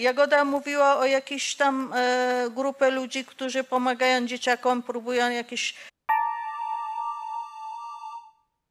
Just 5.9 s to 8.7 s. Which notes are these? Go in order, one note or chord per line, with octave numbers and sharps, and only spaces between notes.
A5 A#5 D6